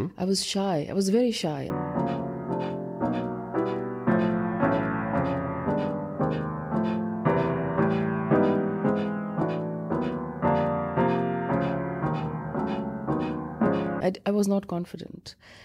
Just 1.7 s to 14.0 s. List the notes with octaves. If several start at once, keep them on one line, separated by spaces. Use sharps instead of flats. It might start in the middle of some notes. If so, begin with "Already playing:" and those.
Already playing: F2 D3 F#3 B3
D2 C#3 F3 A#3
C3 F3 A3 D4
B1 B2 F#3 A#3 D#4
B2 G3 B3 E4
B1 A2 F3 A3
B1 A2 E3 A3 C#4
F1 F2 C#3
G2 D#3 G#3 B3 D4
F1 D#2 D#3 G#3 C4
A2 F3 A3
F#1 E2 C3 E3
A2 E3 G3
G#2 E3 G3 B3 D#4
G#2 E3 G#3 C4
A2 E3 A3 D4 F#4
D#2 D#3 F#3 B3 E4
F2 D3 G3 A#3 D4
C3 F3 A#3
D2 C#3 F3
E1 D#2 D#3
C#2 C#3 F#3 A3
D#2 D#3 F#3 B3 D#4
G#1 G#2 F3 G#3 C#4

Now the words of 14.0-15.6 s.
I, I was not confident.